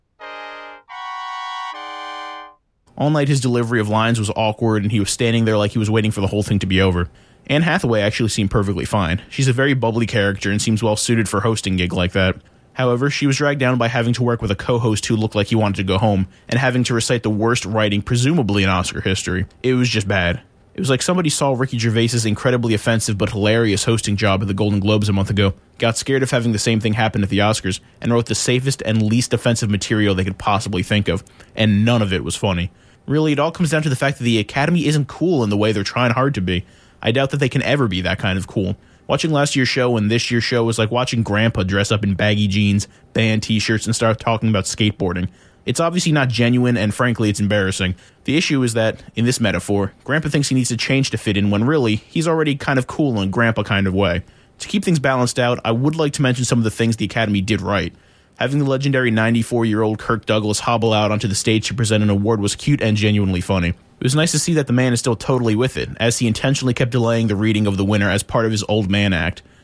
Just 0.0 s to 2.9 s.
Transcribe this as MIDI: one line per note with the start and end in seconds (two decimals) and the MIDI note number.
0.20 0.78 62
0.20 0.78 68
0.20 0.78 70
0.20 0.78 72
0.20 0.78 75
0.20 0.78 80
0.90 1.70 78
0.90 1.70 79
0.90 1.70 82
0.90 1.70 83
0.90 1.70 85
1.73 2.53 63
1.73 2.53 68
1.73 2.53 74
1.73 2.53 78
1.73 2.53 79
1.73 2.53 84